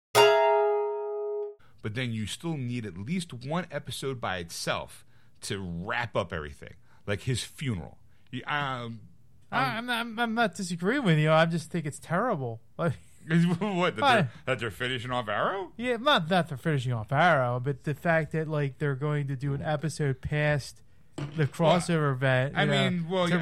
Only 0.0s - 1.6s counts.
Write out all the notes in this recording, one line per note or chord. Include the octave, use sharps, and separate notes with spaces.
G#4 E5 F5 A#5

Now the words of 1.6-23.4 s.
but then you still need at least one episode by itself to wrap up everything, like his funeral. Um, I, I'm, not, I'm, I'm not disagreeing with you. I just think it's terrible. Like, what that they're, that they're finishing off Arrow? yeah, not that they're finishing off Arrow, but the fact that like they're going to do an episode past the crossover event. I you know, mean, well, to yeah.